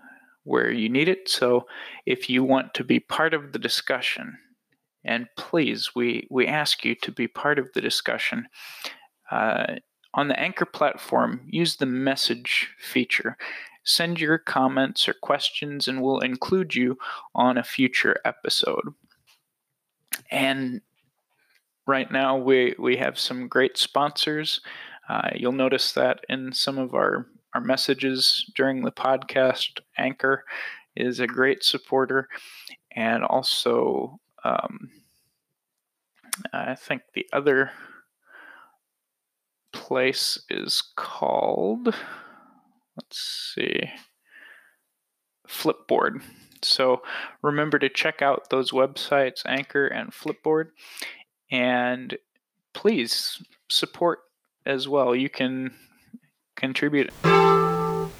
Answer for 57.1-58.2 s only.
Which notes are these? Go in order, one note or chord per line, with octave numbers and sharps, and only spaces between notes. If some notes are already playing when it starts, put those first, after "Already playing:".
E3 G4 A4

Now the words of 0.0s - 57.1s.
where you need it. So, if you want to be part of the discussion, and please, we, we ask you to be part of the discussion. Uh, on the Anchor platform, use the message feature. Send your comments or questions, and we'll include you on a future episode. And right now, we, we have some great sponsors. Uh, you'll notice that in some of our, our messages during the podcast. Anchor is a great supporter, and also, um, I think the other place is called, let's see, Flipboard. So remember to check out those websites, Anchor and Flipboard, and please support as well. You can contribute